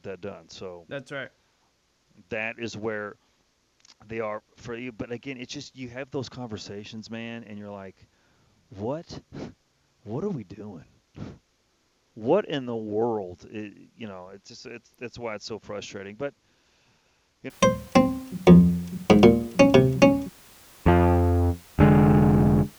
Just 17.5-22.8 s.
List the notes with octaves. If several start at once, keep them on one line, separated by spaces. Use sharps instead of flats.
C5
C4
F2
G#2
A#2
C#4
C3
C#4
F2 F3
F1 D3 G#3